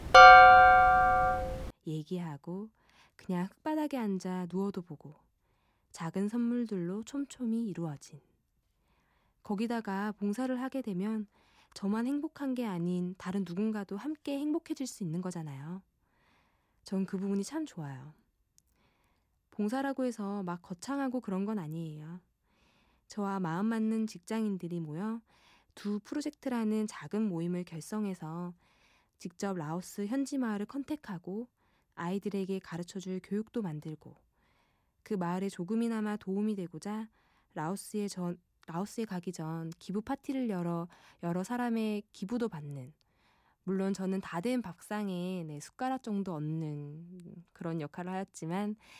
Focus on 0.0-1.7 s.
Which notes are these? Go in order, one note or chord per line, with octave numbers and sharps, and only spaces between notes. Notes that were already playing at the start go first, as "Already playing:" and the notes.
C5 F#5 D6 F6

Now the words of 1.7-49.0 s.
얘기하고 그냥 흙바닥에 앉아 누워도 보고 작은 선물들로 촘촘히 이루어진 거기다가 봉사를 하게 되면 저만 행복한 게 아닌 다른 누군가도 함께 행복해질 수 있는 거잖아요. 전 그 부분이 참 좋아요. 봉사라고 해서 막 거창하고 그런 건 아니에요. 저와 마음 맞는 직장인들이 모여 두 프로젝트라는 작은 모임을 결성해서 직접 라오스 현지 마을을 컨택하고 아이들에게 가르쳐 줄 교육도 만들고 그 마을에 조금이나마 도움이 되고자 라오스에 전 라오스에 가기 전 기부 파티를 열어 여러 사람의 기부도 받는 물론 저는 다 된 밥상에 네, 숟가락 정도 얻는 그런 역할을 하였지만